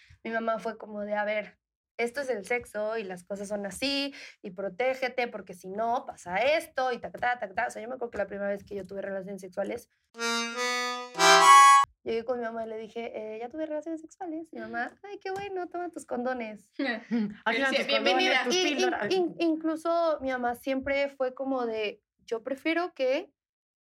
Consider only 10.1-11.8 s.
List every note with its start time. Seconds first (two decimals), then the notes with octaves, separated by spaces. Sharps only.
10.17 A#3
10.55 B3
11.17 F3 E4 G4
11.40 G#5 B5 C#6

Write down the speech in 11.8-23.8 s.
llegué con mi mamá y le dije, eh, ya tuve relaciones sexuales. Y mi mamá, ay, qué bueno, toma tus condones. bienvenida. incluso mi mamá siempre fue como de, yo prefiero que